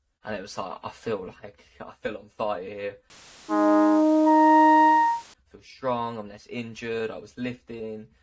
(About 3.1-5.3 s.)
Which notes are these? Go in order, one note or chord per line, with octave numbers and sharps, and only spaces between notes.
G#3 D#4
A#5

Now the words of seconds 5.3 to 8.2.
I feel strong. I'm less injured. I was lifting.